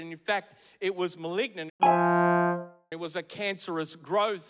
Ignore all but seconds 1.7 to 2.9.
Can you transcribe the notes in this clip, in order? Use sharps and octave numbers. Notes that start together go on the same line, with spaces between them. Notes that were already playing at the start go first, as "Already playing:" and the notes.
F3 E5 G#5